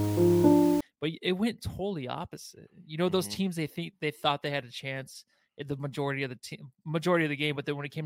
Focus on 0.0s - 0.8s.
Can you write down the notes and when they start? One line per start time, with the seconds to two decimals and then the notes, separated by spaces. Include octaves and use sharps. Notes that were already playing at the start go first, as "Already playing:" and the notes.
Already playing: G#2
0.17 F3
0.44 D4